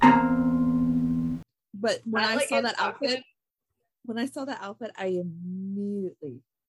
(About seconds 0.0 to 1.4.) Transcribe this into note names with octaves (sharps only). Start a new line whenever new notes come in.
E2 A#3 C4 A#5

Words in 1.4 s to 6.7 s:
But when I, like saw that outfit, when I saw that outfit, I immediately